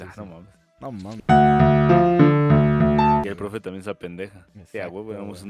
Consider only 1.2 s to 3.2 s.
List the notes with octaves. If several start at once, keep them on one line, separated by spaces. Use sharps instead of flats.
D2 F#5
D2
F3
D3
D2
D2
A5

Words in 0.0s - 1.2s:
dice, ah, sí. no mames. No mames.